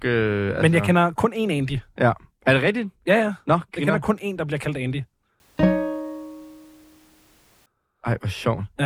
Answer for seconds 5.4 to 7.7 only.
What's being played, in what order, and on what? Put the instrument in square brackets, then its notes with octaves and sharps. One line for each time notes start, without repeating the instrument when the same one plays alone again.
[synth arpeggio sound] G#1 F#3 [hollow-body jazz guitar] D#4 C#5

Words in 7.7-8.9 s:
Ej, hvor sjovt. Ja.